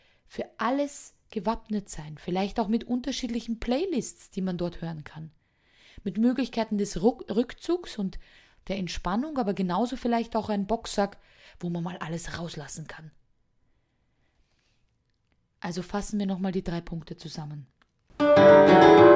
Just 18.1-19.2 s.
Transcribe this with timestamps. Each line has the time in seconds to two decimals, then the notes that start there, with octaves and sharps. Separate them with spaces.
18.20 D4
18.36 D3 G3 E4
18.48 D#4
18.66 D3 E3 F#3
18.81 E4 G#4
18.97 A#2